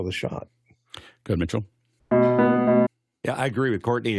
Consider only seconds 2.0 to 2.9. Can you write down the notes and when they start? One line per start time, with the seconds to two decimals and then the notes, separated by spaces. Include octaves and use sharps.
2.11 B2
2.39 B3
2.67 B2